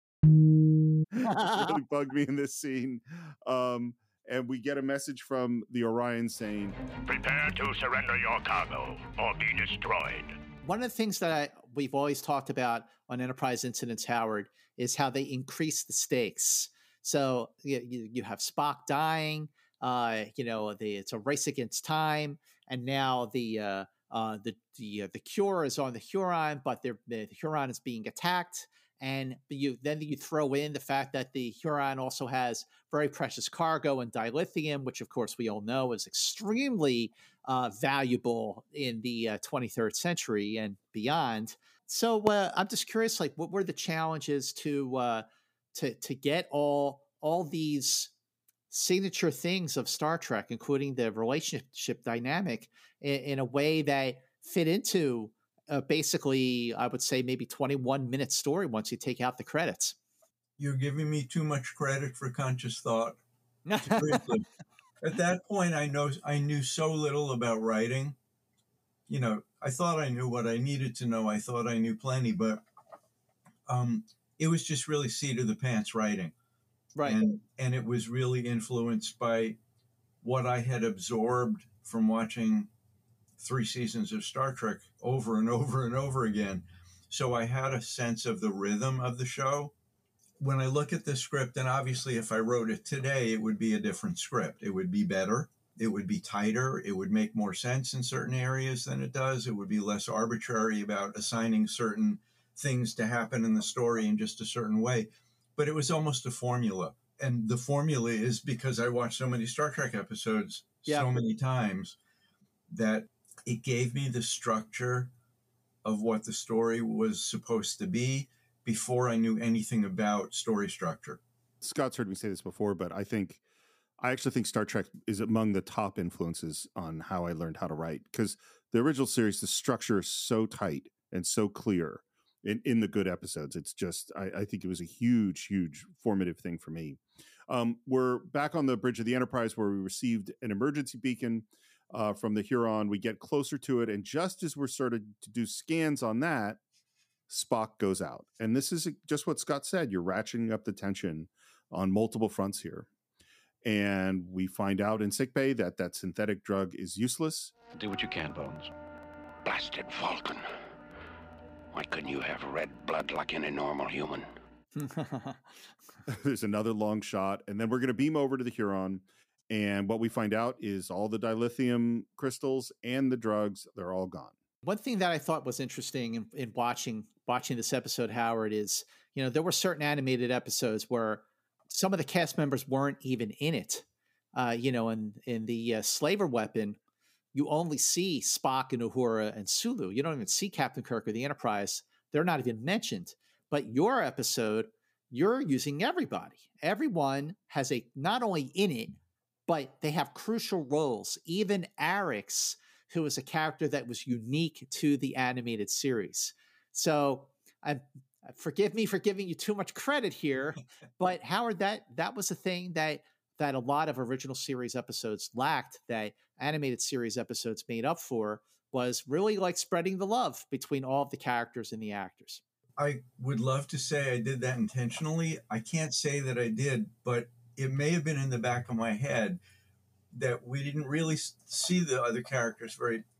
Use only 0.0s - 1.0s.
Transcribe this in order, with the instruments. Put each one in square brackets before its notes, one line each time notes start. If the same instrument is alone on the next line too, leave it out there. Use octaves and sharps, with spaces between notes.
[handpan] D#3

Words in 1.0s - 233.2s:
really bugged me in this scene. Um, and we get a message from the Orion saying, Prepare to surrender your cargo or be destroyed. One of the things that I, we've always talked about on Enterprise Incidents, Howard, is how they increase the stakes. So you, you have Spock dying. Uh, you know, the, it's a race against time, and now the uh, uh, the the uh, the cure is on the Huron, but the, Huron is being attacked. And you then you throw in the fact that the Huron also has very precious cargo and dilithium, which of course we all know is extremely uh, valuable in the uh, 23rd century and beyond. So uh, I'm just curious, like, what were the challenges to uh, to to get all all these signature things of Star Trek, including the relationship dynamic, in, in a way that fit into uh, basically, I would say maybe 21 minute story once you take out the credits. You're giving me too much credit for conscious thought. At that point, I know I knew so little about writing. You know, I thought I knew what I needed to know. I thought I knew plenty, but um, it was just really seat of the pants writing, right? And, and it was really influenced by what I had absorbed from watching three seasons of Star Trek over and over and over again. So I had a sense of the rhythm of the show. When I look at the script, and obviously if I wrote it today, it would be a different script. It would be better. It would be tighter. It would make more sense in certain areas than it does. It would be less arbitrary about assigning certain things to happen in the story in just a certain way. But it was almost a formula. And the formula is because I watched so many Star Trek episodes yeah. so many times that it gave me the structure of what the story was supposed to be before I knew anything about story structure. Scott's heard me say this before, but I think I actually think Star Trek is among the top influences on how I learned how to write because the original series, the structure is so tight and so clear in, in the good episodes. It's just, I, I think it was a huge, huge formative thing for me. Um, we're back on the bridge of the Enterprise where we received an emergency beacon uh, from the Huron. We get closer to it, and just as we're starting to do scans on that, Spock goes out. And this is just what Scott said. You're ratcheting up the tension on multiple fronts here. And we find out in sickbay that that synthetic drug is useless. Do what you can, Bones. Blasted Vulcan. Why couldn't you have red blood like any normal human? There's another long shot, and then we're going to beam over to the Huron, and what we find out is all the dilithium crystals and the drugs, they're all gone. One thing that I thought was interesting in, in, watching watching this episode, Howard, is you know there were certain animated episodes where some of the cast members weren't even in it. Uh, you know, in in the uh, Slaver Weapon, you only see Spock and Uhura and Sulu. You don't even see Captain Kirk or the Enterprise. They're not even mentioned. But your episode, you're using everybody. Everyone has a not only in it, but they have crucial roles. Even Arex, who is a character that was unique to the animated series. So I forgive me for giving you too much credit here, but Howard, that that was a thing that that a lot of original series episodes lacked that animated series episodes made up for was really like spreading the love between all of the characters and the actors. I would love to say I did that intentionally. I can't say that I did, but it may have been in the back of my head that we didn't really see the other characters very